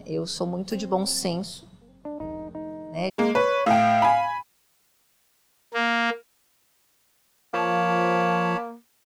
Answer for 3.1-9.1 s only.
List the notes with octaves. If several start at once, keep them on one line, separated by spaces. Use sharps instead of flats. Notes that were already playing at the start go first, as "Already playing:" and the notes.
G#3 A#3
B4 C#5
A2 F5 G5
G#5 B5
A#3
F3 A#3 C#5 A5 B5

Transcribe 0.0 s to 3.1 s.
Eu sou muito de bom senso, né?